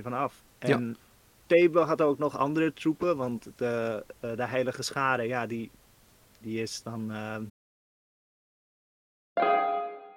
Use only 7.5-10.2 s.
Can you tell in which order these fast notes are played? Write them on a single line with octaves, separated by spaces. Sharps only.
F5 G5 G#4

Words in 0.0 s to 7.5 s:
van af. En Thebe had ook nog andere troepen. Want de, eh, de heilige schade, ja, die, die is dan... eh,